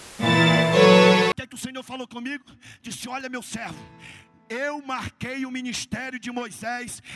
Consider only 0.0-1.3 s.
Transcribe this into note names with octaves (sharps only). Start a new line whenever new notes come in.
A#2 E3 E4 A6
F#3 A4 B4 C#5